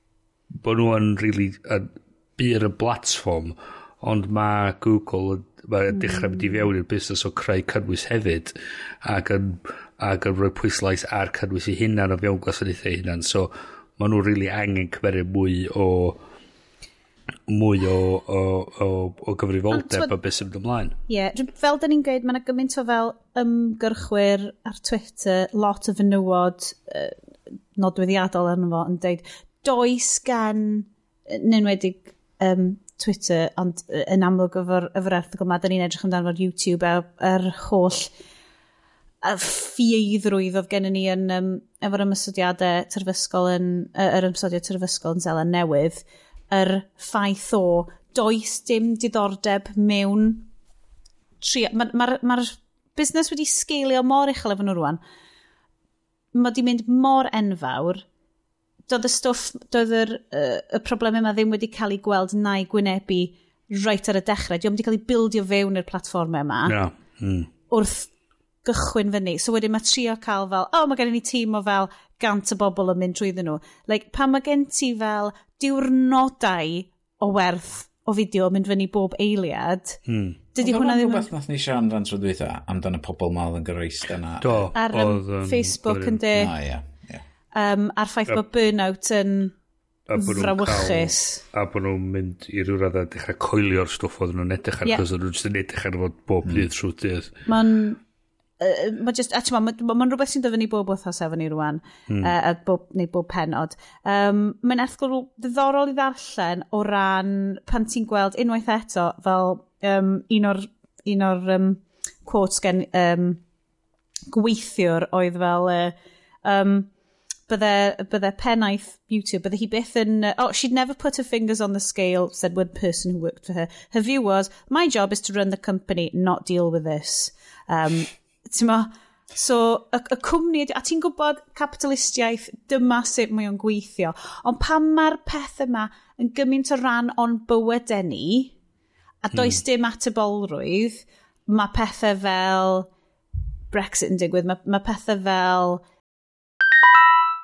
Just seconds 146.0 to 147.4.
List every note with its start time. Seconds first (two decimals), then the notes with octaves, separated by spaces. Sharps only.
146.61 G6
146.72 A#6
146.83 B5
146.95 E6